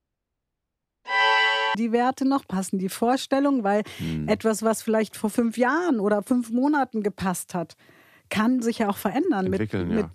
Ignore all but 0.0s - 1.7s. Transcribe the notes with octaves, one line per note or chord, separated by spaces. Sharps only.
A4 C#5 G5 A5 B5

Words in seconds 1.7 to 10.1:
die Werte noch? Passen die Vorstellungen? Weil hm. etwas, was vielleicht vor fünf Jahren oder fünf Monaten gepasst hat, kann sich ja auch verändern mit, ja, mit